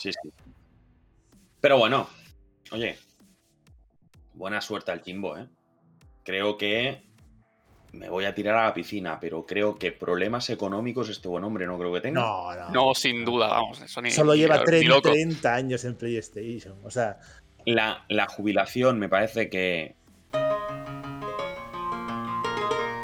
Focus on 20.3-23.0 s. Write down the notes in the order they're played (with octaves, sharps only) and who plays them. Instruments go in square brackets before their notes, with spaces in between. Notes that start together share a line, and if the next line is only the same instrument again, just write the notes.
[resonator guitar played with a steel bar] C#3 D#5
G#3
C#3
C#3
C#3
G#3
C5
F3 C#5
A#2
F3
A#3
A#2
F3
A#2 A#4
G#3 G#4
A#4
A#2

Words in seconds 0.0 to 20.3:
sí, sí. Pero bueno, oye, buena suerte al Jimbo, ¿eh? Creo que me voy a tirar a la piscina, pero creo que problemas económicos este buen hombre no creo que tenga. No, no. No, sin duda, vamos. Eso ni, Solo lleva ni 30, loco. 30 años en PlayStation. O sea, La, la jubilación me parece que